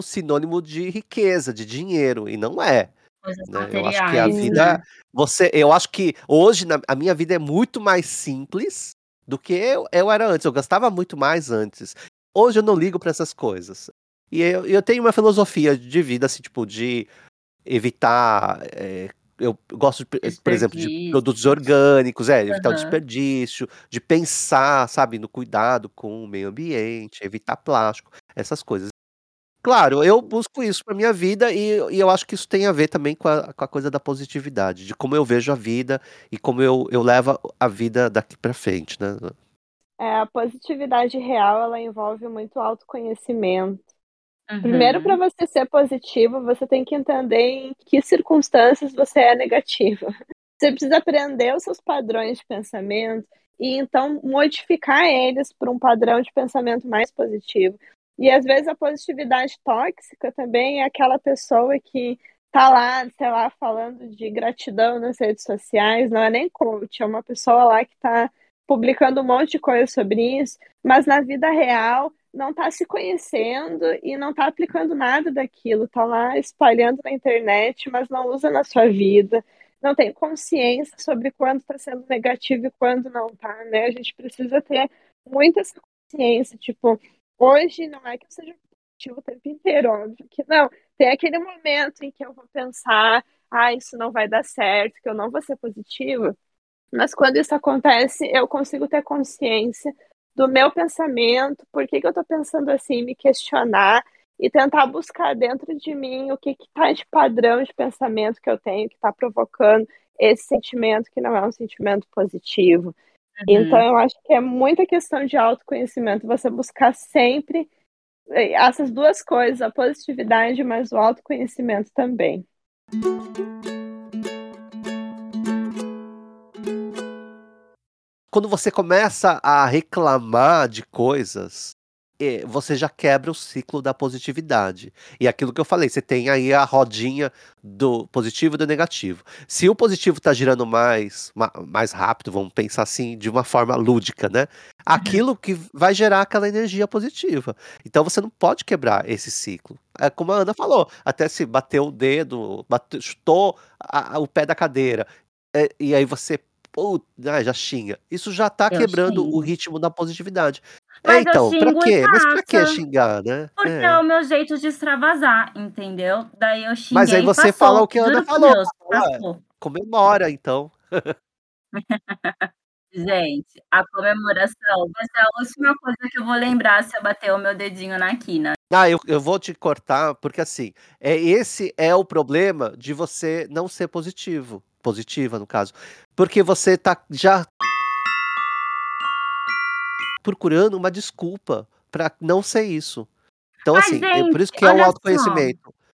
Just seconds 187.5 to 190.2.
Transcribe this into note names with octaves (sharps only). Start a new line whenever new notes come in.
C#6 D#6 A6 B6 C7 E7
E6 F6 A6 B6 E7 F7
D6
C#6 F6 F7
F6 B6 D7
C7 D#7 F#7